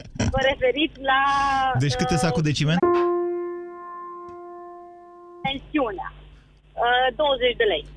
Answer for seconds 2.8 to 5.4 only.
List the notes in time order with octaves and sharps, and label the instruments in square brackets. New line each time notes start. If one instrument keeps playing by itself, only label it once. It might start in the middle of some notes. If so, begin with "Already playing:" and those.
[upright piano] F4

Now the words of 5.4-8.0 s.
dimensiunea. Uh, 20 de lei.